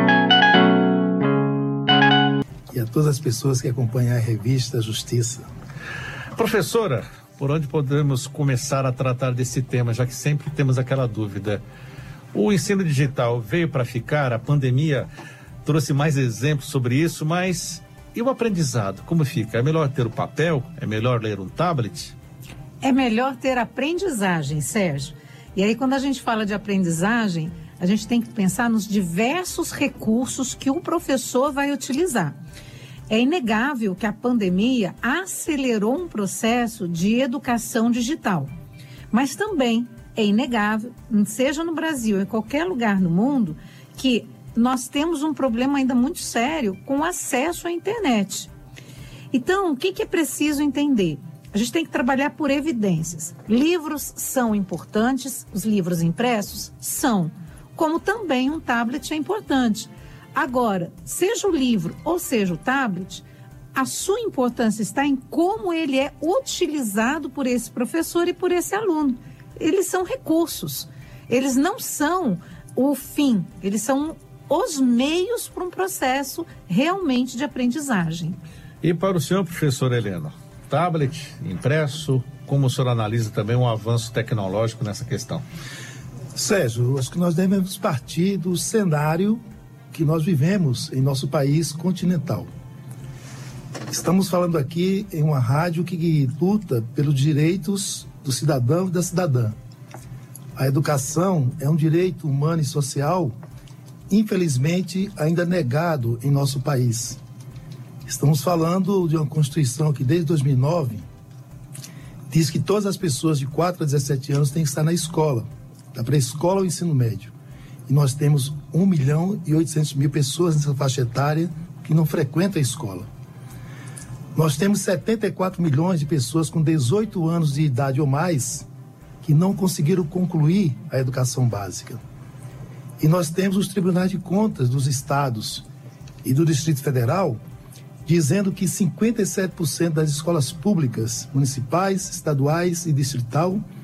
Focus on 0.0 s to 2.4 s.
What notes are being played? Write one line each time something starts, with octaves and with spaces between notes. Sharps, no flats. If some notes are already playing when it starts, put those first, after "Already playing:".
Already playing: B2 F#3 A3 C#4
G#5
F#5
G#5
B2 F#3 A3 C#4 F#5
C#3 G#3 C#4
C#3 G#3 C#4 F#5
G#5
F#5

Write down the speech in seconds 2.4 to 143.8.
E a todas as pessoas que acompanham a revista Justiça. Professora, por onde podemos começar a tratar desse tema, já que sempre temos aquela dúvida? O ensino digital veio para ficar, a pandemia trouxe mais exemplos sobre isso, mas e o aprendizado, como fica? É melhor ter o papel? É melhor ler um tablet? É melhor ter aprendizagem, Sérgio. E aí, quando a gente fala de aprendizagem, a gente tem que pensar nos diversos recursos que o professor vai utilizar. É inegável que a pandemia acelerou um processo de educação digital, mas também é inegável, seja no Brasil ou em qualquer lugar no mundo, que nós temos um problema ainda muito sério com o acesso à internet. Então, o que, que é preciso entender? A gente tem que trabalhar por evidências. Livros são importantes, os livros impressos são, como também um tablet é importante. Agora, seja o livro ou seja o tablet, a sua importância está em como ele é utilizado por esse professor e por esse aluno. Eles são recursos. Eles não são o fim, eles são os meios para um processo realmente de aprendizagem. E para o senhor, professor Helena, tablet, impresso, como o senhor analisa também um avanço tecnológico nessa questão? Sérgio, acho que nós devemos partir do cenário que nós vivemos em nosso país continental. Estamos falando aqui em uma rádio que luta pelos direitos do cidadão e da cidadã. A educação é um direito humano e social, infelizmente, ainda negado em nosso país. Estamos falando de uma Constituição que, desde 2009, diz que todas as pessoas de 4 a 17 anos têm que estar na escola, da pré-escola ao ensino médio. E nós temos 1 milhão e 800 mil pessoas nessa faixa etária que não frequentam a escola. Nós temos 74 milhões de pessoas com 18 anos de idade ou mais que não conseguiram concluir a educação básica. E nós temos os tribunais de contas dos estados e do Distrito Federal dizendo que 57% das escolas públicas, municipais, estaduais e distrital